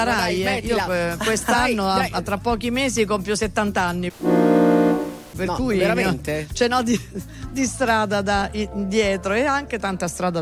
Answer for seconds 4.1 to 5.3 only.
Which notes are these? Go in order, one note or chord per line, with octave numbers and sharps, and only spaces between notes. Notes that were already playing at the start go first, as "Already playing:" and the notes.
F3 A#3 D4 D#4 F4 F#4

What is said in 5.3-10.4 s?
per No, cui veramente? ce n'ho di, di strada da, dietro e anche tanta strada